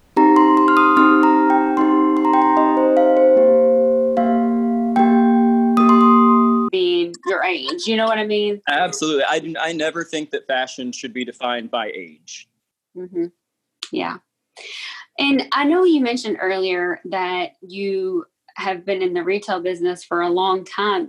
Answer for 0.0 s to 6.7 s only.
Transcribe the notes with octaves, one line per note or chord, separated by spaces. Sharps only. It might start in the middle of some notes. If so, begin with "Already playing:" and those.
C4 D#4 G4 A#5
C6
C6
F6
D#6
C4 D#4 G4 F6
A#5
G5
C4 D#4 G4 C6
C6
A#5
G5
A#5
C4 D#4 G4 D#5
C5
F5
C5
A#3 G4
A#3 G4 F5
A#3 G4 G5
A#3 G4 D#6
C6
D#6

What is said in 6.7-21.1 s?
being your age. You know what I mean? Absolutely. I, I never think that fashion should be defined by age. Mm-hmm. Yeah. And I know you mentioned earlier that you have been in the retail business for a long time.